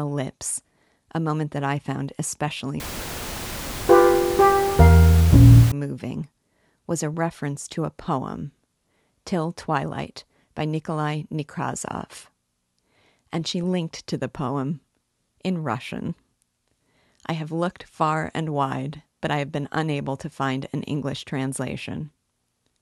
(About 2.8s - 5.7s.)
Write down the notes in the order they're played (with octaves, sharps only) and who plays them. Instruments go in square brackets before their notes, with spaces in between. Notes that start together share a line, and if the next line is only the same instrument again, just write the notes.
[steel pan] F4 G4 B4
G4
[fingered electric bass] E2 [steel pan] A#4 F5
[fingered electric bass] D#1 A#1 C#4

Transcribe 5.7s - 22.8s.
moving, was a reference to a poem, Till Twilight, by Nikolai Nekrasov. And she linked to the poem in Russian. I have looked far and wide, but I have been unable to find an English translation.